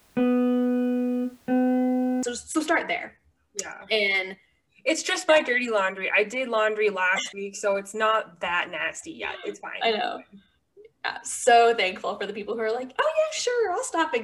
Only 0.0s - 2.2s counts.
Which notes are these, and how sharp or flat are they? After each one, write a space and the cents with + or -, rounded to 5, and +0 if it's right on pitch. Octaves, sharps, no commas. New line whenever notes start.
B3 +5
B3 +45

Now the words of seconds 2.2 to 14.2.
So so start there. yeah. And It's just my dirty laundry. I did laundry last week, so it's not that nasty yet. It's fine. I know. Yeah, so thankful for the people who are like, oh yeah, sure, I'll stop and